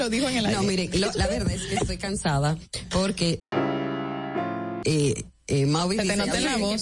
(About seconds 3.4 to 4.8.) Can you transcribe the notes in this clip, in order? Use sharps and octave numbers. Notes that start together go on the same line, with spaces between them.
C#2 C#3 G3 C#4 E4
A2 F3 C#4 F4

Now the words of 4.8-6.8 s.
eh, eh, Maui te dice, en la "Ay, voz".